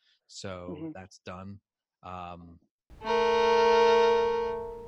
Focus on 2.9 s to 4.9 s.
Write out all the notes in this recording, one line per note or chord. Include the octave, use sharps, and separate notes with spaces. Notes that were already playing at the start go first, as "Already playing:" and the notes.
A3 A#4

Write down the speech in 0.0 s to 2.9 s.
So mm-hmm. that's done. Um,